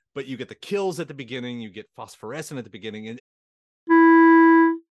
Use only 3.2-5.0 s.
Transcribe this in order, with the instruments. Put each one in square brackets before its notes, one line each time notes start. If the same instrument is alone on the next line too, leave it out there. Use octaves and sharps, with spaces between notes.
[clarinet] E4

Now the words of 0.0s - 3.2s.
but you get the kills at the beginning, you get phosphorescent at the beginning, and,